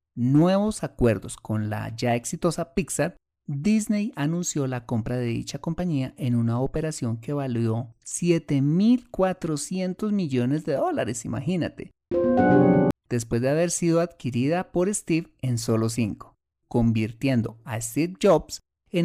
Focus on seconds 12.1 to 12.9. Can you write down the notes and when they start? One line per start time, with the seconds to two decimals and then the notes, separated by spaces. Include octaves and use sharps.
12.11 F4 C5
12.24 B3
12.37 F#3 D4 G#4 F#5
12.50 C3 F3 D4 G4 C#5
12.73 D#3